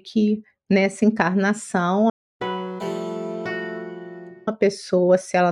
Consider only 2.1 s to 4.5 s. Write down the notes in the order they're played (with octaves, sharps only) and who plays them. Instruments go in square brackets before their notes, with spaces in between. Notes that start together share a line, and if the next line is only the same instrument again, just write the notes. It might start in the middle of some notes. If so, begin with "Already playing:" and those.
[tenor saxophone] F#3 [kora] B4
[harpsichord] F3 G3 [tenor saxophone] A3
[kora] F#4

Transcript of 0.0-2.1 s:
que nessa encarnação,